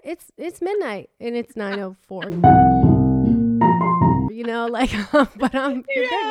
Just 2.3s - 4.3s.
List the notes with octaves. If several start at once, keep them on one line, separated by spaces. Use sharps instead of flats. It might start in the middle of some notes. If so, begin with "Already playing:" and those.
Already playing: F3
C2 F#5
C2
A#2
F3 A#5
C6
C2 A#5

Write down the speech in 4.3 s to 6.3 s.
You know, like, but um, your, Yeah.